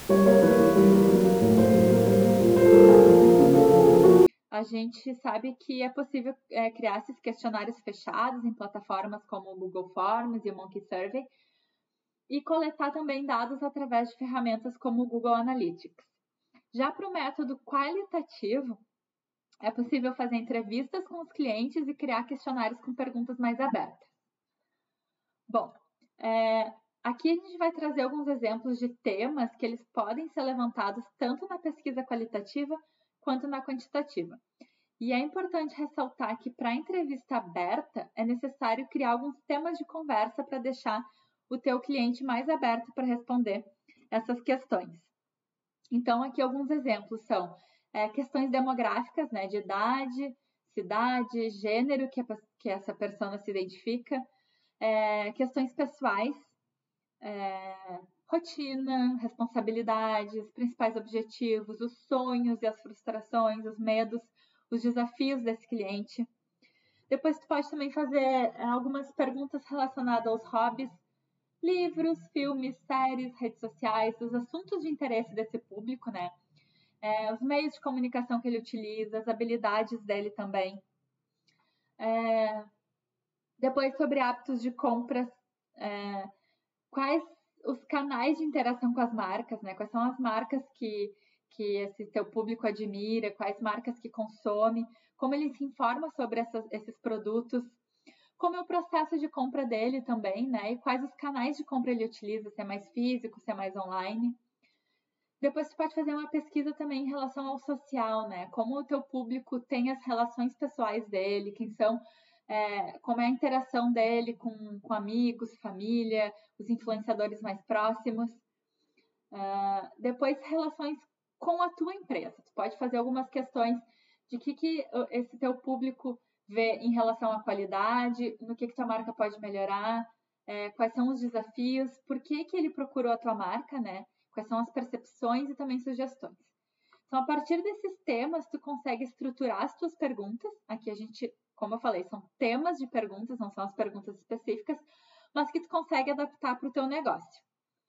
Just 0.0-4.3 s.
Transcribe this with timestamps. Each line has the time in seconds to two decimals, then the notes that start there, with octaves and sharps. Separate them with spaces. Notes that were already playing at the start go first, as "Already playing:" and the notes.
0.09 G3 C#5
0.26 A#3 C#5
0.42 E3 B4
0.59 E3
0.76 G3
0.92 A#3
1.09 F#3
1.25 A#3
1.41 A2
1.57 A2 C5
1.73 F#3
1.91 A#3
2.06 G3 C5
2.24 A#3
2.40 A#2
2.56 A#2 C5
2.65 A4
2.72 G3 A#4
2.88 A#3 G#4
3.06 F3
3.22 A#3
3.39 C#3
3.55 C#3 A4
3.71 F3
3.79 G#4
3.88 A#3
4.03 F3 F#4